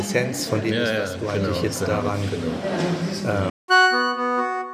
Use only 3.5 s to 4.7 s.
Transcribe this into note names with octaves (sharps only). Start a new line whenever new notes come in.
F#4 F#6
B3
B3
F#4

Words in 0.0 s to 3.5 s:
Essenz von dem Mhm. Ja, ist, ja, was du genau, eigentlich jetzt genau, daran, genau.